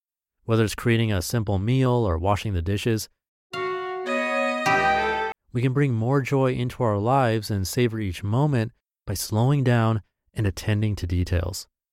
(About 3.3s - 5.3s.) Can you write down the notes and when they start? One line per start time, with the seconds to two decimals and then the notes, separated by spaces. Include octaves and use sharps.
3.53 F#4 F5
4.05 B3 C#5 D#5
4.66 C#2 E4 G4 G5
4.97 A4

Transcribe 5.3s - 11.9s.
we can bring more joy into our lives and savor each moment by slowing down and attending to details.